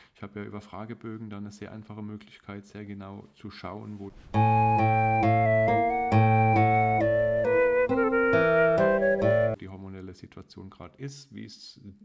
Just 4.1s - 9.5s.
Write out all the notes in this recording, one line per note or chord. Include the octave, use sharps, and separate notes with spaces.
A2 G#5
A2 G5
A2 F5
E5
A#3 F5
F#5
A2 G5
A2 F#5
A2 D5
A#3 B4
C4 B4
A#4
A4
A#4
E3
G3 C5
C#5
C#5
A2 D5